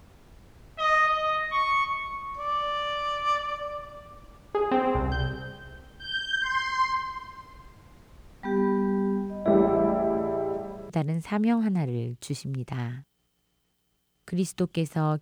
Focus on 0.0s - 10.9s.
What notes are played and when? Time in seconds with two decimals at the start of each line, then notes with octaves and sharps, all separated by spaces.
0.78 D#5
1.08 D#5
1.52 C#6
2.37 D5
4.55 G#4
4.71 C4
4.95 C2
5.12 G6
5.98 G6
6.40 C6
8.43 G3 B3 G4
9.30 D#5
9.46 A1 G3 E4 G#4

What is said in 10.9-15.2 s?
다른 사명 하나를 주십니다. 그리스도께서